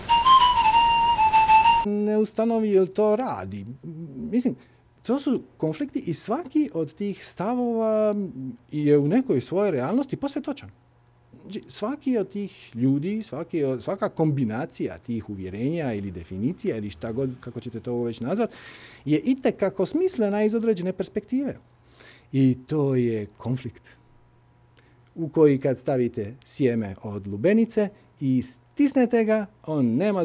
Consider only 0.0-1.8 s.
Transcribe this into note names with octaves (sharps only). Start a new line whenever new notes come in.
A#5
C6
B5
A#5
A5
A#5
A5
A5
A5
A#5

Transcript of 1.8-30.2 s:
ne ustanovi jel to radi. Mislim, to su konflikti i svaki od tih stavova je u nekoj svojoj realnosti posve točan. Znači, svaki od tih ljudi, svaki, svaka kombinacija tih uvjerenja ili definicija ili šta god, kako ćete to već nazvat, je itekako smislena iz određene perspektive. I to je konflikt u koji kad stavite sjeme od lubenice i stisnete ga, on nema